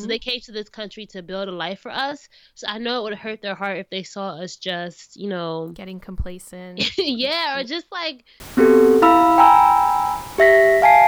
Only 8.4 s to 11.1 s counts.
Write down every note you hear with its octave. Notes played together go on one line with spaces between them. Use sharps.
B3 C4 F#4 G4 A4
E4 F5 B5 E6
G5 G#5 A#5 B5 E6
G4 E5 A#6 B6
F5 G#5 A5 C7